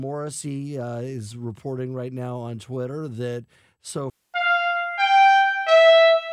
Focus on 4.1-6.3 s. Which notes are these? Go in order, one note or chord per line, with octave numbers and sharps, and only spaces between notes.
F5
G5
E5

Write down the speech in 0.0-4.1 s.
Morosi uh, is reporting right now on Twitter that so